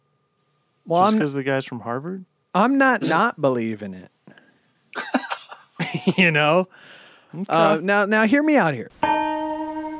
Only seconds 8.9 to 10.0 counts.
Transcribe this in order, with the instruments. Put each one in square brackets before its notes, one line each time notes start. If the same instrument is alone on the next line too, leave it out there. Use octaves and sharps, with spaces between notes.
[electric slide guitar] D#4 [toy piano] A5